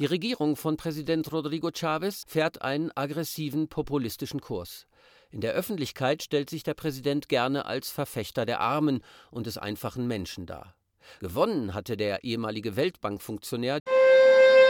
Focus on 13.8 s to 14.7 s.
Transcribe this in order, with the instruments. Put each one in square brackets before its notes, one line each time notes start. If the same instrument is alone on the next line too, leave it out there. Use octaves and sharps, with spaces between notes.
[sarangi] C5